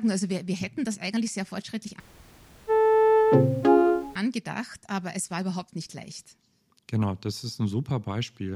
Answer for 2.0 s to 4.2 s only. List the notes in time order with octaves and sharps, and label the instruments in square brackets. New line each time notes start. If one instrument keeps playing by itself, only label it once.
[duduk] A4
[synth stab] A#2 C#3 C4
[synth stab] C#4 G#4 [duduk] F4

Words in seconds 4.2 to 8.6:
angedacht, aber es war überhaupt nicht leicht. Genau, das ist ein super Beispiel.